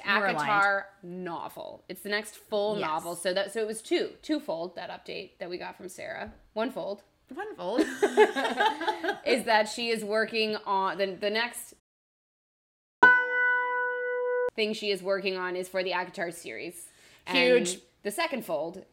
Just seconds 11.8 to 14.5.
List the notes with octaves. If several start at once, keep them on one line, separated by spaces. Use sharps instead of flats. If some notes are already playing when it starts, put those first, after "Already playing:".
B4